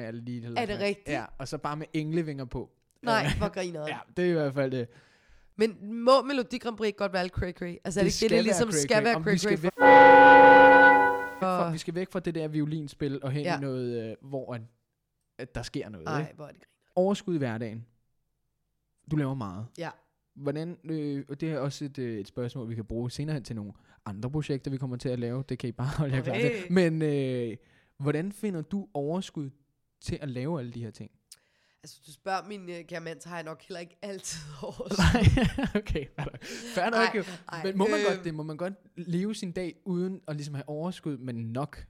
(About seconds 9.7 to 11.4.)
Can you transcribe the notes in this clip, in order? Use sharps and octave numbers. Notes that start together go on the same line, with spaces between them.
D2 G2 C#4 B4